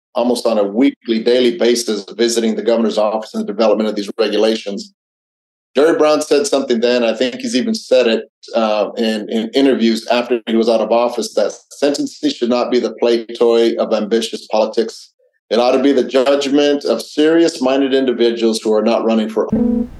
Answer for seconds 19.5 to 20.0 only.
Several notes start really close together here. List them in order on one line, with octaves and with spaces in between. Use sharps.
A3 C4 B3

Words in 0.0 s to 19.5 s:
almost on a weekly, daily basis visiting the governor's office and the development of these regulations. Jerry Brown said something then. I think he's even said it uh, in, in interviews after he was out of office that sentencing should not be the play toy of ambitious politics. It ought to be the judgment of serious minded individuals who are not running for